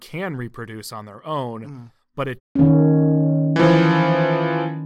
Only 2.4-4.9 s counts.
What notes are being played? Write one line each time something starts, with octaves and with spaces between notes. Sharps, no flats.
D#3 C#4
E3 F3